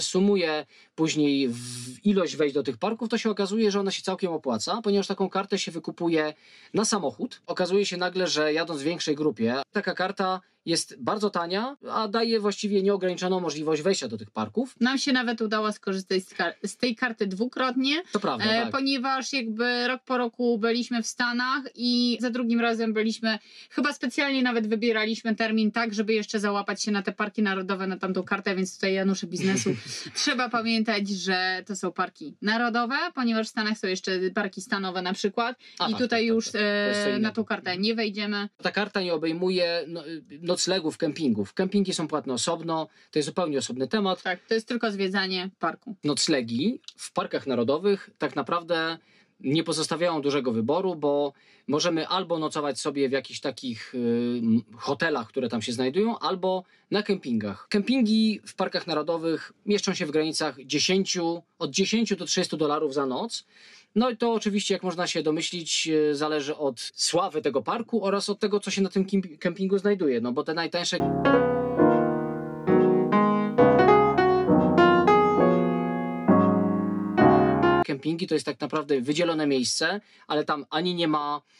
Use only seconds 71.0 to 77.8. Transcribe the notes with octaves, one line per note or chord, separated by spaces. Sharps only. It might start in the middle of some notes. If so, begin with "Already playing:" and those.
Already playing: D#2 C#3 F3
C#4
B3
D#3 A#3 F4 B4
D#3 F#3 G#3 B3
G#3
D#2 C#3 G#3 B3
F#4
G#4
F#4
F2 D#3 F#3 B3
F4
G#4
F3 B3 F#4 C#5
G#2 F#3 C#4
D#2 C#3 G#3 D#4 F#4
F4